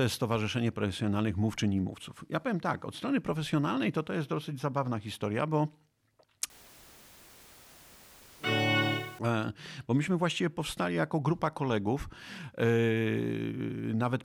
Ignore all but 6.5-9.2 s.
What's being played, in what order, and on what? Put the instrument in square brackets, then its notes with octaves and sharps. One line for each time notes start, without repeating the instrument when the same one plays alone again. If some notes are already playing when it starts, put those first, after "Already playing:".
[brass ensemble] A2 D3 [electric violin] F#4 F#5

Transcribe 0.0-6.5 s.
jest Stowarzyszenie Profesjonalnych Mówczyń i Mówców. Ja powiem tak, od strony profesjonalnej to to jest dosyć zabawna historia, bo E,